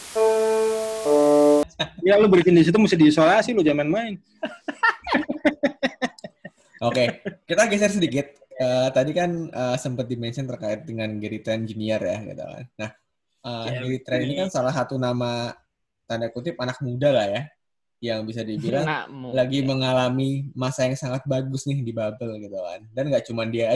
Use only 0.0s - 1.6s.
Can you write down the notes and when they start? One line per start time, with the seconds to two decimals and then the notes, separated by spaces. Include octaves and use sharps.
0.15 A3
1.05 D3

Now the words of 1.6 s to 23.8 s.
Ya lu bersin di situ mesti diisolasi lu jangan main. Oke, okay, kita geser sedikit. Uh, tadi kan uh, sempat dimention terkait dengan Gary Trent Junior ya gitu kan. Nah, uh, yeah, Harry Trent ini kan salah satu nama tanda kutip anak muda lah ya yang bisa dibilang lagi mengalami masa yang sangat bagus nih di bubble gitu kan dan nggak cuma dia